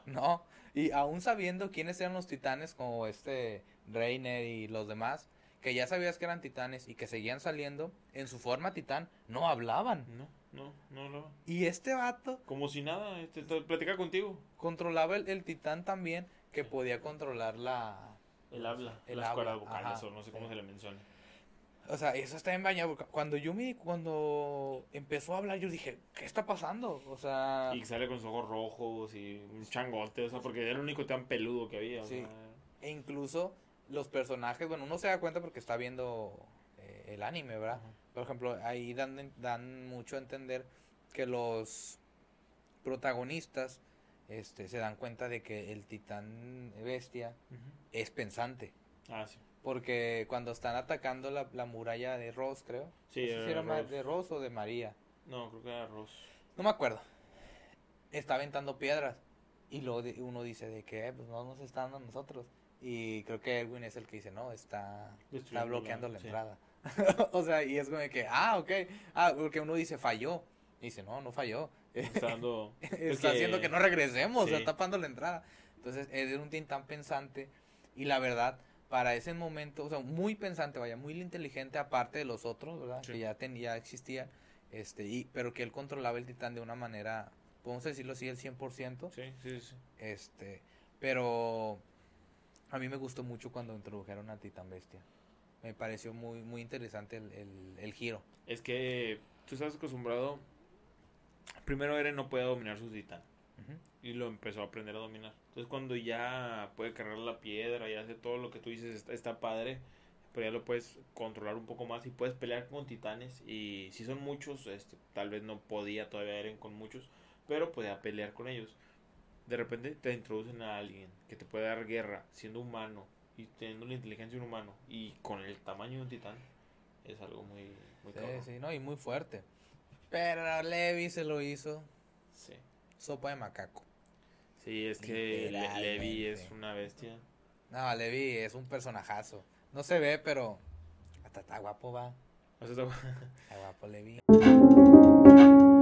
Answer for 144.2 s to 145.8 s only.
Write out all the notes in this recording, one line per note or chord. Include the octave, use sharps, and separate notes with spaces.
A3
C4
C#4
C#4
D#4
C#4